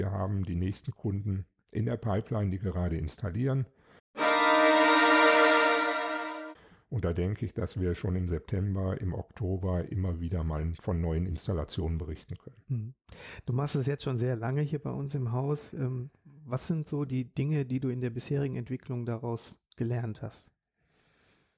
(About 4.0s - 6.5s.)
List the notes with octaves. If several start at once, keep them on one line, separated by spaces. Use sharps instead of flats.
D4 D#4 A#4 F5 A#5 B5